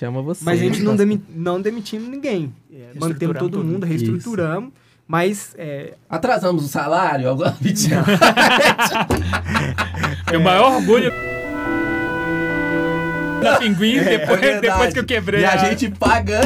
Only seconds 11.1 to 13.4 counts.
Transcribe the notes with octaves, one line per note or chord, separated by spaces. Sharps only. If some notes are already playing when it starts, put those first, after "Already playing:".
Already playing: B2 B3 E5
B2
D4 B4
A2
A2
E3
E3
D4
E3
E3
D4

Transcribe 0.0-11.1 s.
ama vocês. Mas a gente não, demi, não demitimos ninguém. É, mantemos todo mundo, reestruturamos. Mas é, Atrasamos o salário? Agora, mentira. Meu maior orgulho